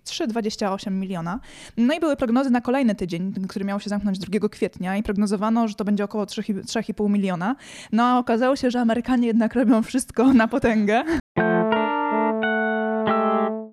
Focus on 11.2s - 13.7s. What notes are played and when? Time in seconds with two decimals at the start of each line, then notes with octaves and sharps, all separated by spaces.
11.38 F3 A3 F#5 G6
11.72 D4 A#4
12.12 A3
12.43 F#5
13.07 G#3 G4 E6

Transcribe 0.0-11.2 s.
3,28 miliona. No i były prognozy na kolejny tydzień, który miał się zamknąć 2 kwietnia i prognozowano, że to będzie około 3,5 miliona. No a okazało się, że Amerykanie jednak robią wszystko na potęgę.